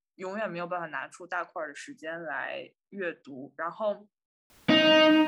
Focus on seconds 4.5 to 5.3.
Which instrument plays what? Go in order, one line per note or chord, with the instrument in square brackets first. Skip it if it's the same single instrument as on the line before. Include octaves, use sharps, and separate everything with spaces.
[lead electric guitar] D#4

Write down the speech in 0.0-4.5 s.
永远没有办法拿出大块的时间来阅读。然后